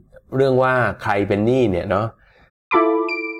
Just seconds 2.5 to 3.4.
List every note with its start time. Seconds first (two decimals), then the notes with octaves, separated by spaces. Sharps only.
2.71 E4 F4 A4 B5 D6
3.09 D7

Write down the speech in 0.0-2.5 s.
เรื่องว่าใครเป็นหนี้เนี่ยเนาะ